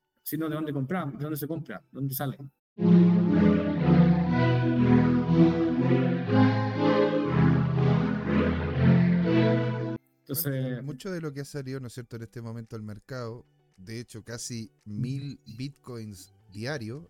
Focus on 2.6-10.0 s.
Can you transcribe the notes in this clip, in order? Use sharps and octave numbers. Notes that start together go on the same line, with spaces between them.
A2 F3 G#3
F2 E3 G#3 D4
E2 D3 F3 B3
B2 B3 E4 B4
E2 B2 G#3 B3
F2 E3 B3 E4
C3 F3 B3
A2 G#3 C4 G#4 C5
E3 A3 D4 G#4 C5
E2 C3 E3 G#3
E2 C3 G#3 B3
E2 D3 F3 G#3 B3
F2 C3 F3 A3
B2 A3 E4 B4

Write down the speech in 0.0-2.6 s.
si no, ¿de dónde compramos? ¿De dónde se compra? ¿De dónde sale?